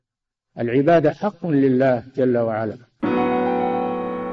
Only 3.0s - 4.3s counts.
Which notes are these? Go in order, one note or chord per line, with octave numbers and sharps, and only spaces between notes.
A2 F#3 B3
F#5
F#5
G5
F#5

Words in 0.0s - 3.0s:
العبادة حق لله جل وعلا.